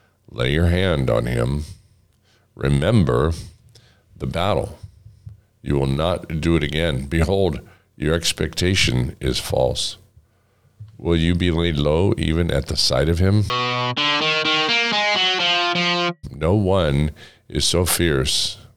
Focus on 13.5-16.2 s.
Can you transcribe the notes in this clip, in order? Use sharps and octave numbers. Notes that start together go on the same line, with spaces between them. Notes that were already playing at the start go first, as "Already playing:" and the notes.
Already playing: B2
D3
D#3
D#3
A#3
G#3
F#3
F3
F3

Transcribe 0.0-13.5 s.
Lay your hand on him. Remember the battle. You will not do it again. Behold, your expectation is false. Will you be laid low even at the sight of him?